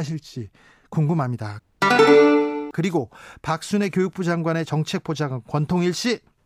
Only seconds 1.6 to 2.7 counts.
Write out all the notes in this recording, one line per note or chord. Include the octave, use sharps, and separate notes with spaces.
G3
B3
A4
D4